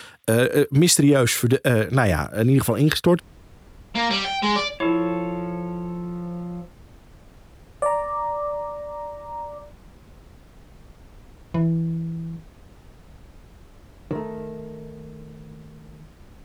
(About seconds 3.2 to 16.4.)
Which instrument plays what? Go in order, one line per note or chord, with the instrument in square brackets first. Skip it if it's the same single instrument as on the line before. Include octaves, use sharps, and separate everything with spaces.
[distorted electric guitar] A#3
G3
G5
G#3
D5
[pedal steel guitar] F3 A4 C#5 [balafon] E4
[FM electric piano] D5 A#5
[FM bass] E3
[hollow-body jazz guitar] D#3 A3